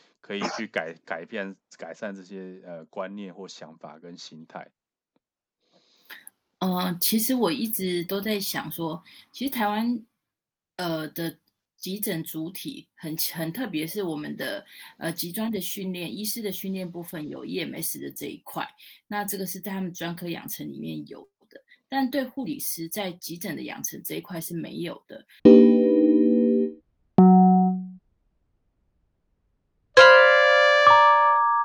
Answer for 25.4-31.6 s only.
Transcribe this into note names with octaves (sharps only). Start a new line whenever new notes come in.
A#3 D4 D#4 G4 B4
F#3
C5 D5 F5 B5 G#6
A#5 D6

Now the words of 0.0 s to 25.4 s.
可以去改 改变、改善这些呃观念或想法跟心态？呃，其实我一直都在想说，其实台湾呃的急诊主体很很特别，是我们的 呃急专的训练，医师的训练部分有 EMS 的这一块，那这个是在他们专科养成里面有的，但对护理师在急诊的养成这一块是没有的。